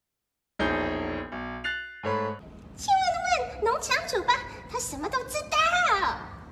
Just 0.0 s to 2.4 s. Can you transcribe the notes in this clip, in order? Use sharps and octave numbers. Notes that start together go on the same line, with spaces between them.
E1 A#1 D#4 G#4 C#5 G6
B1
F#6 A6 C7 F7
G#2 A3 C#5 B5